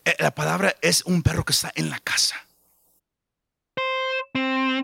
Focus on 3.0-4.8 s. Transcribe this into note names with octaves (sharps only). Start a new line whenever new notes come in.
C5
C4